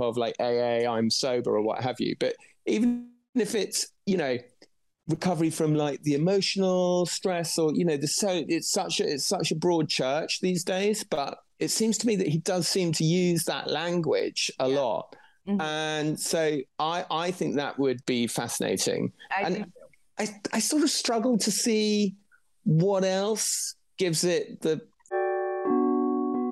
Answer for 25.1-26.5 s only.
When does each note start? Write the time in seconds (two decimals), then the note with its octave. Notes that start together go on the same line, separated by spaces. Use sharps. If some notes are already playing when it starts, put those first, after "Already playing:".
Already playing: F#4 A4 D5 G5
25.65 B3 D4 F#4
26.34 B3 F#4